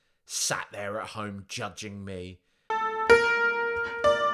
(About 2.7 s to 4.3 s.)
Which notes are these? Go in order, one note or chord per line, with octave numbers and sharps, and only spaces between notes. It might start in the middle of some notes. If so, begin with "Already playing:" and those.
Already playing: A4
A#4
D5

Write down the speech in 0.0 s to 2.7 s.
Sat there at home judging me.